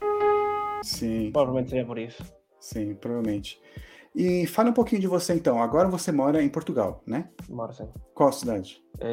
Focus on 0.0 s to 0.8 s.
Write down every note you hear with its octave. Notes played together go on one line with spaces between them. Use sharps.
G#4
G#4